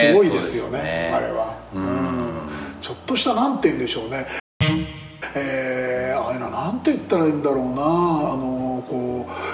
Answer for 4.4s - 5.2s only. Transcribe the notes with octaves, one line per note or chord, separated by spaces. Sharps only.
D#3